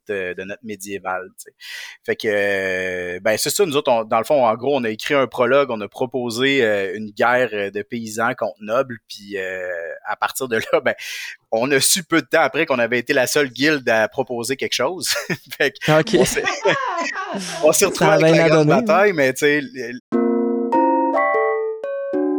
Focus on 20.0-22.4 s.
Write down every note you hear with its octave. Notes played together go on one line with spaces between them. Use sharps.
A#3 C4 F4 A#4
C#4 E4 F4 C5 A#5
D5 E5 G5 C#6 B6
A4
C#5
D4 F#4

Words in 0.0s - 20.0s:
euh, de notre médiéval. Fait que ben c'est ça, nous autres, dans le fond, en gros, on a écrit un prologue, on a proposé une guerre de paysans contre nobles, puis à partir de là, ben, on a su peu de temps après qu'on avait été la seule guilde à proposer quelque chose. fait que OK. on s'est- on s'est retrouvé Ça a avec la grande bataille, mais tu sais,